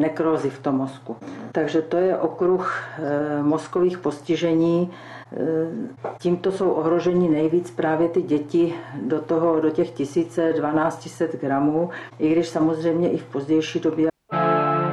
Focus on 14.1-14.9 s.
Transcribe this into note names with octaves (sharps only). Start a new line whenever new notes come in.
D3 F3 A3 G#5 E6